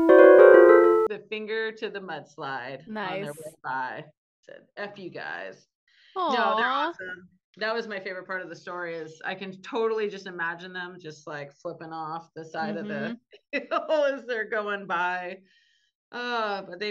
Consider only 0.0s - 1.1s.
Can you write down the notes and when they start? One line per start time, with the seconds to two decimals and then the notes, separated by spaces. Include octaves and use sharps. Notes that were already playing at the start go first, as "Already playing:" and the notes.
Already playing: E4
0.09 F#4 C5 D5
0.18 B4 C#5
0.24 F#4
0.39 G#4 A#4 C5
0.54 F4
0.69 A4
0.84 A4